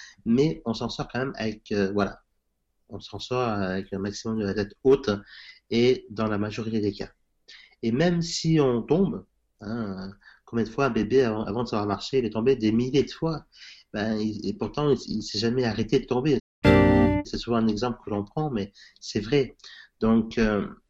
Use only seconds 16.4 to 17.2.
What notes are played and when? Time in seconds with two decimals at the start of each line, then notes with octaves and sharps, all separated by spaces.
16.65 A#1 F#2 C3 A#3 C4 D4 G4